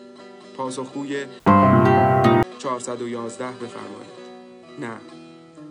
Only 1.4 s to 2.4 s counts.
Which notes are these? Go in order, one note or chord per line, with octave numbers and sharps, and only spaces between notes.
G2 C5
C3
A#2
G4
C3
A#2 D#4